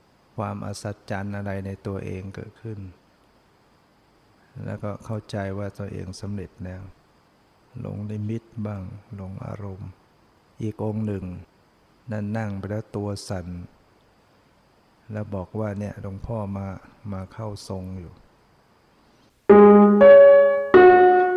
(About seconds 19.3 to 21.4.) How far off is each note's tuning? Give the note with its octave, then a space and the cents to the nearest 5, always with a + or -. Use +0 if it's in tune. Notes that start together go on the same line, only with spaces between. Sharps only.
G#3 -15
C#5 +25
F#4 -30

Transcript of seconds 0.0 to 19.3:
ความอัศจรรย์อะไรในตัวเองเกิดขึ้นแล้วก็เข้าใจว่าตัวเองสำเร็จแล้วหลงในมิตบ้างหลงอารมณ์อีกองหนึ่งนั่นนั่งไปแล้วตัวสั่นแล้วบอกว่าเนี่ยหลวงพ่อมามาเข้าทรงอยู่